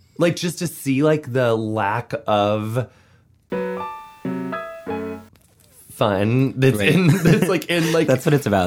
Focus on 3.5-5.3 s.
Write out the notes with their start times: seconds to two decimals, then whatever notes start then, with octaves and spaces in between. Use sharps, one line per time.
3.52 F#3 B4
3.77 A5 D6
4.25 C3 F#3
4.52 E5 D#6 E6 G#6
4.86 F#2 A3 G#5